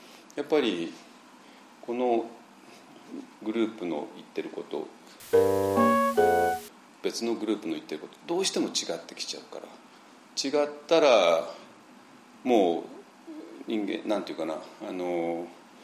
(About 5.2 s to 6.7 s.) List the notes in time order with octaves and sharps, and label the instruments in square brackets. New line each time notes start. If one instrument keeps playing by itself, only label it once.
[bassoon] G2 [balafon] A#4
[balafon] A#3 [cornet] C#5
[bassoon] F2 [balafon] G#4 [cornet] F#5